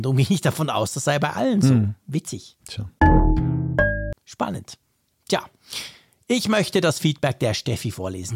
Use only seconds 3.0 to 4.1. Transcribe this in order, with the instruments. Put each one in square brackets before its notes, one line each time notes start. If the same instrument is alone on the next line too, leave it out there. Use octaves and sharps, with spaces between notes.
[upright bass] D#1 A1 [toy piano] D#4
[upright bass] E2 C3
[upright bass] G#1 [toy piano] D5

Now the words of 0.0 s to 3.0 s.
Darum gehe ich davon aus, das sei bei allen so. Hm. Witzig. Tja.